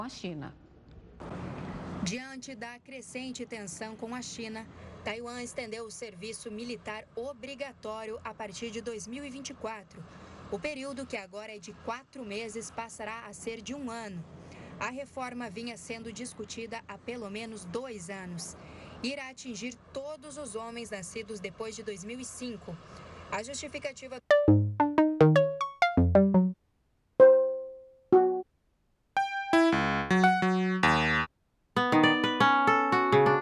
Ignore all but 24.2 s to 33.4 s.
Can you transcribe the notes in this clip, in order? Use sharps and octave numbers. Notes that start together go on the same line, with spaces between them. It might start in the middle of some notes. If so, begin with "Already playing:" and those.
D5
G#2
D4
D#4
D#3
C#5
C#6
F5
F2
G3
F#3
C5
F#4
G5
E4
C#2
F#3
F#5
F#3
D#2
B3
D#3
D5
B4
C#4
A4
F#4
C#3
D4